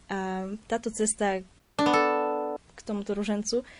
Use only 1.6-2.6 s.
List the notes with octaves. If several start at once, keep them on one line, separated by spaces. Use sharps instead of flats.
D4
B3
A4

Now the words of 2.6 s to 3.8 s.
k tomuto rúžencu,